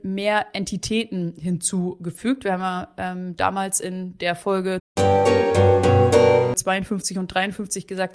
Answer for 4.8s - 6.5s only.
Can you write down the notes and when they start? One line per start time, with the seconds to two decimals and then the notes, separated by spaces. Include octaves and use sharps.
4.97 G2 D3 G3 C#4 G4
5.25 A#3 C#4 G4 A#4 C#5
5.54 G2 G3 C#4 F#4
5.83 G2 B2 F#3 C#4
6.12 B2 G3 B3 D4 A#4